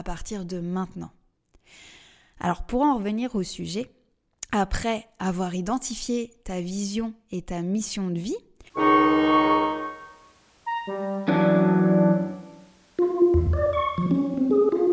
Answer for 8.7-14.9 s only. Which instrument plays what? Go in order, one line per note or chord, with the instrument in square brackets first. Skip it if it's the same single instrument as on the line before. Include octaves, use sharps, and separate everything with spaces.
[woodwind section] C#2 D#3 D#4 C#6
[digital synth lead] A#5
G3
[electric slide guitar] F#2 E3 F#3 [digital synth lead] D4
[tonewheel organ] F4
E2
D5
C#6
F3
C#4
C4
G#4
F4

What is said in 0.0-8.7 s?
partir de maintenant. Alors pour en revenir au sujet, après avoir identifié ta vision et ta mission de vie,